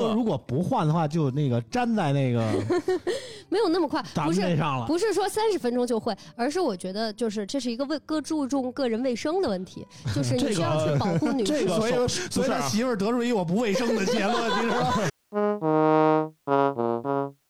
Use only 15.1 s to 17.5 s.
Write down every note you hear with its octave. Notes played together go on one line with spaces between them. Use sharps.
G#3
D#3
C#3
A#2
C#3